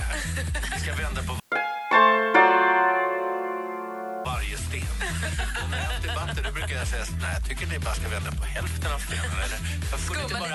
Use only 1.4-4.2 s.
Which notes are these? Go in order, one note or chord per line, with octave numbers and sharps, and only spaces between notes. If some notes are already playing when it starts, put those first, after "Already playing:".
F5 G#5
A3 C5 A5 C#6
F#3 F4 C5 D5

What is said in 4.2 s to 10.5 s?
varje sten. Och när jag har debatter då brukar jag säga så, nej, jag tycker ni bara ska vända på hälften av stenen. Eller varför inte bara